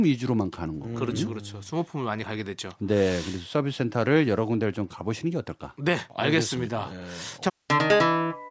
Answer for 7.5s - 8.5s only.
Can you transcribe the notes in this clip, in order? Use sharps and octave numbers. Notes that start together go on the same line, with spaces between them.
D3
D#3
G#3
E3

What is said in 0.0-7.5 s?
위주로만 가는 거고. 그렇죠, 그렇죠. 수모품을 많이 갈게 됐죠. 네, 그래서 서비스 센터를 여러 군데를 좀 가보시는 게 어떨까? 네, 알겠습니다. 자,